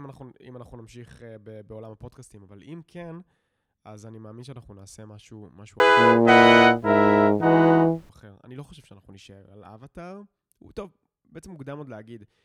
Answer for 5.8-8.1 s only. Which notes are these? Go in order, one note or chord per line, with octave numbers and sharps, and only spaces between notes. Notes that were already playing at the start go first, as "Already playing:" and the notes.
Already playing: E4 G#4 B4
A#2
E4 B4 D#5 F#5
G#2 E4 A#4 E5
E3 G#3 D#4 F#4 B4 F#5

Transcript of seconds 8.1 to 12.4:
אחר. אני לא חושב שאנחנו נישאר על אבטאר. טוב, בעצם מוקדם עוד להגיד.